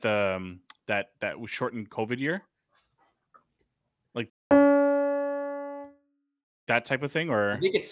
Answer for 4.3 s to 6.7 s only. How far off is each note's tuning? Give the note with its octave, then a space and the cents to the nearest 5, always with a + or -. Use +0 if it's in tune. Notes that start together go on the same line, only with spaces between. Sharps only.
C#4 +40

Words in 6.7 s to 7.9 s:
that type of thing, or I think it's